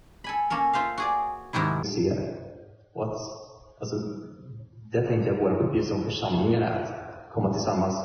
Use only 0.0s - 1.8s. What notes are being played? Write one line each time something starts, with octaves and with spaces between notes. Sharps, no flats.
A4 G#5 B5
A#3 C#4 A4 A#4
F4 C5 E5 F5
F#4 G#4 D5
G#2 C3 D#3 F#3 E4